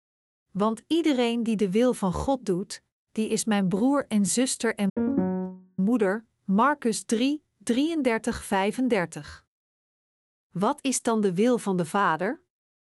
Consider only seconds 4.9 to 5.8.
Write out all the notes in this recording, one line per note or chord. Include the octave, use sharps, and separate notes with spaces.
A#3
C#4
F#3